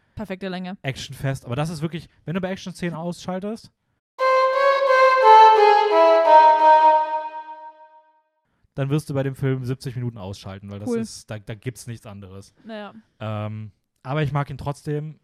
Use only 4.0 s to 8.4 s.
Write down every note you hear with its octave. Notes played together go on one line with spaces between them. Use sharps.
C5
C#5
C5
A4
G#4
E4
D#4
D#4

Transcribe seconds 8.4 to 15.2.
dann wirst du bei dem Film 70 Minuten ausschalten, weil das Cool. ist, da, da gibt es nichts anderes. Naja. Ähm, aber ich mag ihn trotzdem.